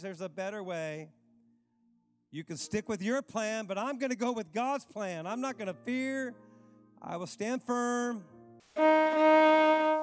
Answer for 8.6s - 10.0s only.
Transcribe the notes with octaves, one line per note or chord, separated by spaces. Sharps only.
D#4
D#4